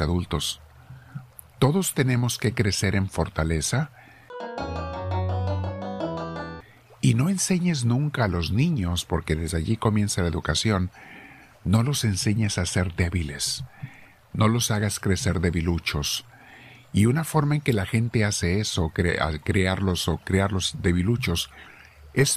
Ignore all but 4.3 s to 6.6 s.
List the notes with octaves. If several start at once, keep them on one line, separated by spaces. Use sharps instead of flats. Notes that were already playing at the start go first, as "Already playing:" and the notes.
Already playing: B4
A#3
E2 C#4
G4
F#2 F#3
F#3
B3
D4
G2 C#5
B3
E2 E4
G4
D4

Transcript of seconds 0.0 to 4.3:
adultos. Todos tenemos que crecer en fortaleza